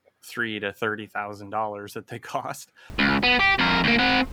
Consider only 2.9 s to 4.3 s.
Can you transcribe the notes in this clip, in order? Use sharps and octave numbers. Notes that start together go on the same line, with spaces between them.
C#2
B3
G4
F2 A#4
D2 A#3
C4 F#5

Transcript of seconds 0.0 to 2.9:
three to thirty thousand dollars that they cost